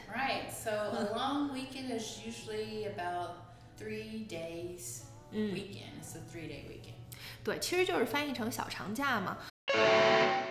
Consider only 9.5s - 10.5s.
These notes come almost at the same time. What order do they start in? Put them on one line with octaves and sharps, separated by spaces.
C#5 A4 E5 F#4 G5